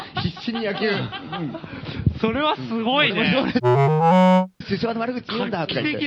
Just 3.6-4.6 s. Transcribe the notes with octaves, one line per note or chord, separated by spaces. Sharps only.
B2
C#3
D#3
E3
F#3